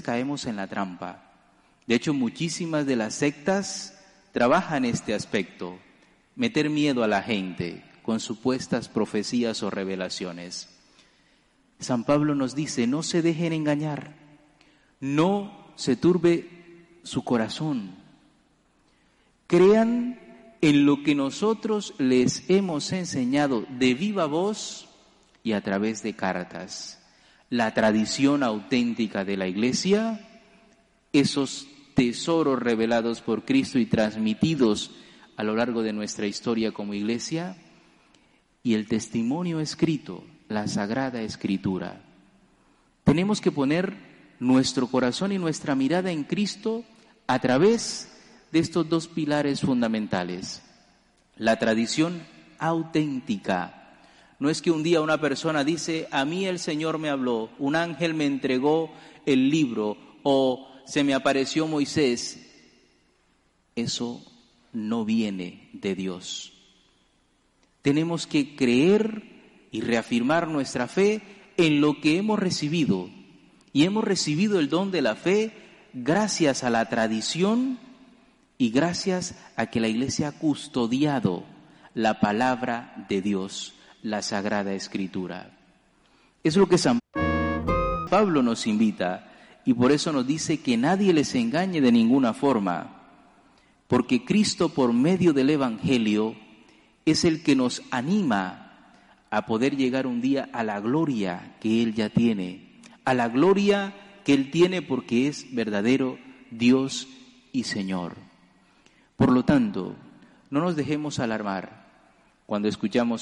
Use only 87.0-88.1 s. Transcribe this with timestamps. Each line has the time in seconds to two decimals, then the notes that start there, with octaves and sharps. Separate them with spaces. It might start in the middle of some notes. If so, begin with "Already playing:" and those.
87.16 E2 A#3 D#4 C#5
87.67 F#1 E3 G4 C5 D#6